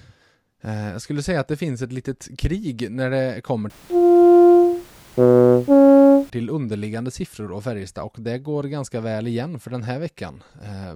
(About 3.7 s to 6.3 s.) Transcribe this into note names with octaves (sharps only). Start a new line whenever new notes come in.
F4
B2
C#4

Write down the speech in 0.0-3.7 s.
Eh, jag skulle säga att det finns ett litet krig när det kommer